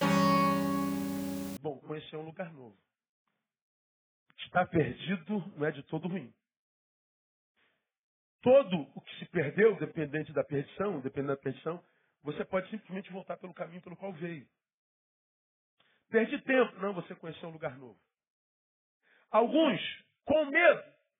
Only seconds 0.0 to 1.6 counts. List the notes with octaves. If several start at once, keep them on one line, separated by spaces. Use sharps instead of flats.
E2 G2 C#4 A#5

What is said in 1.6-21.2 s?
Bom, conhecer um lugar novo. Estar perdido não é de todo ruim. Todo o que se perdeu, dependente da perdição, dependendo da perdição, você pode simplesmente voltar pelo caminho pelo qual veio. Perdi tempo. Não, você conheceu um lugar novo. Alguns, com medo,